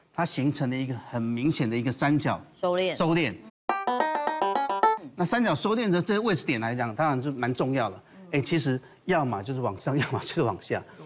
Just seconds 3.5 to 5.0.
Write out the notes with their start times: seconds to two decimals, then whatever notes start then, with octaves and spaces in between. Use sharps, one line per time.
3.69 G4
3.87 B3
4.00 D#4
4.15 D4
4.27 D#4
4.42 G3
4.55 C#4
4.69 G3
4.83 A4